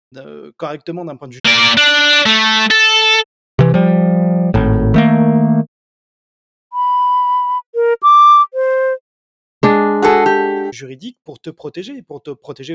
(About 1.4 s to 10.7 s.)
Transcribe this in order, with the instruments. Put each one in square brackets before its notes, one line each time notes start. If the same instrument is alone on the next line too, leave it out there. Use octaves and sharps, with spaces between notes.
[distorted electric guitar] A#3 D5
D4
A3
A4
[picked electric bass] C3 E3
F3 G3
G#1 A2
D#3 A3 A#3
[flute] B5
A#4
D6
C5
[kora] G#3 D4
[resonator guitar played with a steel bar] F#4 G#4 A4
G4